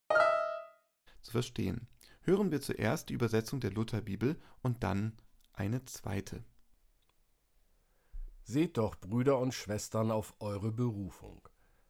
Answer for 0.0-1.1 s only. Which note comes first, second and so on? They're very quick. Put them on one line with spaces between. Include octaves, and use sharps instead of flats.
D#5 F6 E5